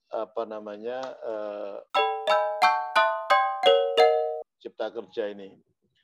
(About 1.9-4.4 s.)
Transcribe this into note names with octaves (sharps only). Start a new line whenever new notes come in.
A4 D5 G5 B5 E6
D#5 G#5 B5 E6 G6
F#5 A5 C#6 E6 G6
E5 A5 C6 D#6 F#6
D5 G5 C6 D#6 G6
A#4 C#5 F#5
A#4 D#5 F#5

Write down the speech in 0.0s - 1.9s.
uh, apa namanya uh,